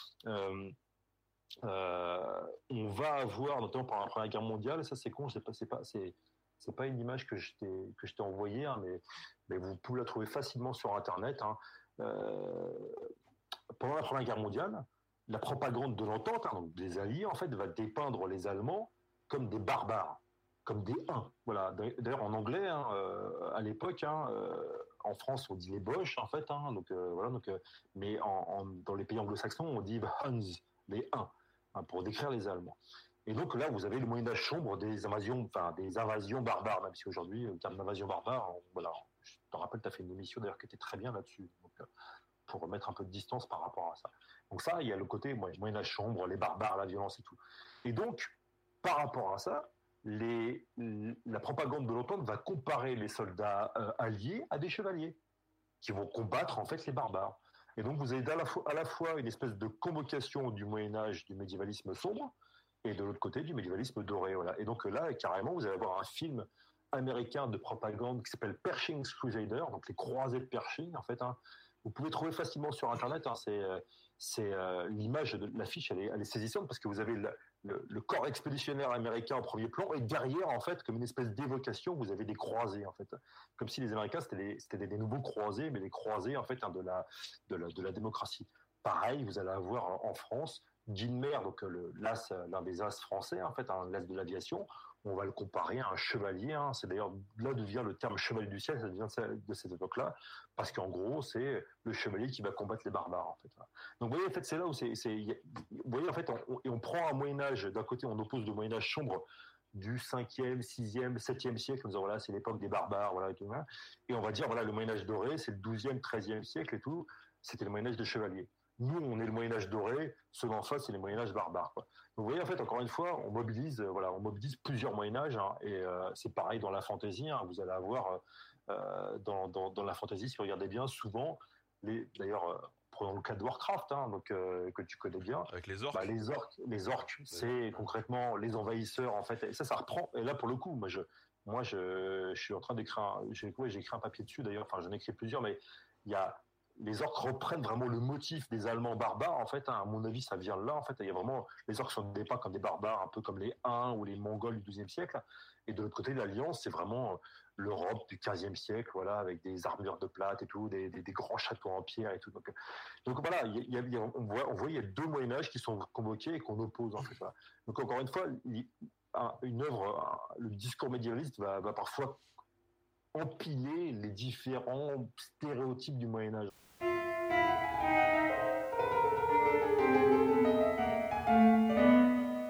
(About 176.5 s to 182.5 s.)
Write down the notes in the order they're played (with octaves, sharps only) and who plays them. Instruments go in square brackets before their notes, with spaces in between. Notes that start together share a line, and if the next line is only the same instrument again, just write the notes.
[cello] F4 [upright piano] E5
[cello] E4 [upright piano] F5
[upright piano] F#5
G#5
G#5
[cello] D#4 [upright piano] G5
[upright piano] F#5
E5
C5
A#4
B4
A#4
A4
A#4
[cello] D4 [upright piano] A#4
[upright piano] A4
G#4
[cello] C4 [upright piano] G4
[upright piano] G#4
A4
[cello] B3 [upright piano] A4
[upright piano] D#5
E5
[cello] A#3 [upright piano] F#5
[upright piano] G#5
[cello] A3 [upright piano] F5
[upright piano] D5
[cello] B3 [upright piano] D#5